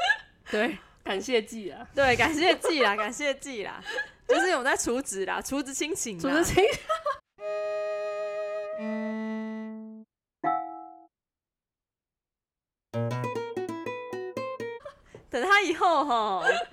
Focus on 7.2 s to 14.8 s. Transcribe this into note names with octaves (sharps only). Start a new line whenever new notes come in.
G#4 D#5
A3
E4 F5 F#5 G#5 E6
A#2
B2
B4
A#4
F#4
E4
B4
F#4
C5
A#4